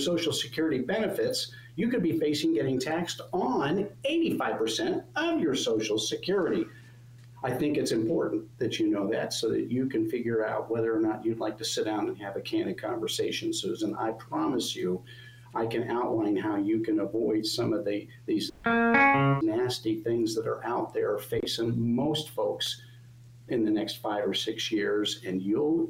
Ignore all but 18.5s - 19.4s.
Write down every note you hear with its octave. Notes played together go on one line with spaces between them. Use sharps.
A#3
C#4
C#3